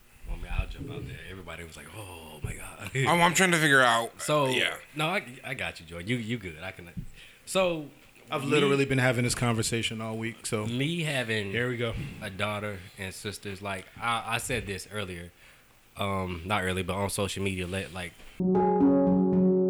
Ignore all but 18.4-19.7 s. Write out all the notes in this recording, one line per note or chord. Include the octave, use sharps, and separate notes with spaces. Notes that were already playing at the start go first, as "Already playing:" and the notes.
Already playing: F#3
G#4
C#4
F#3
F#3